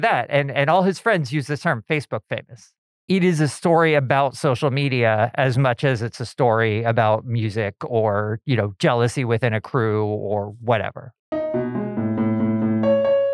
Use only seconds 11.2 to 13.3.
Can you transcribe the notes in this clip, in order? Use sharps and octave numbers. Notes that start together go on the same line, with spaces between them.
D#4
B2
G#3
A2
A2
A2
A2
C#5
C#5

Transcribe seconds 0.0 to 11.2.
that. And and all his friends use this term Facebook famous it is a story about social media as much as it's a story about music or, you know, jealousy within a crew or whatever.